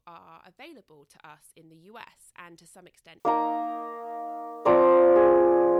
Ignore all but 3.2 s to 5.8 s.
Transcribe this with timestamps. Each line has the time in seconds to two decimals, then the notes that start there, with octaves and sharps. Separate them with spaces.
3.25 A#3 D#4 A#5
4.65 F3 C4 D5 A#5
5.16 G#4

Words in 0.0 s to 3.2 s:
are available to us in the US and to some extent